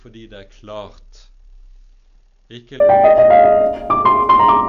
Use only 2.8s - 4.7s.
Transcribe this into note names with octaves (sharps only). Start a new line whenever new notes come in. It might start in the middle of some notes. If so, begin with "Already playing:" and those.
Already playing: D5
G5
D#5
D#5
F5
D#5
D6
C6
C6
A#5
D6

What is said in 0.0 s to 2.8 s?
fordi det er klart, ikke